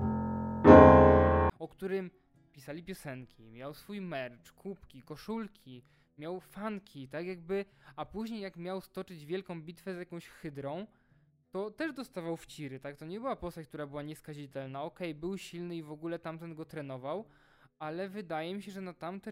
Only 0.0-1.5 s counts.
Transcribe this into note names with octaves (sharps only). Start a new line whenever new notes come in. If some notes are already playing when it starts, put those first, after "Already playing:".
Already playing: F1
E2 D3 G#3 C4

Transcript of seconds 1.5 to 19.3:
o którym pisali piosenki, miał swój merch, kubki, koszulki, miał fanki, tak jakby, a później jak miał stoczyć wielką bitwę z jakąś hydrą, to też dostawał wciry, tak? To nie była postać, która była nieskazitelna. Okej, okay, był silny i w ogóle tamten go trenował, ale wydaje mi się, że na tamte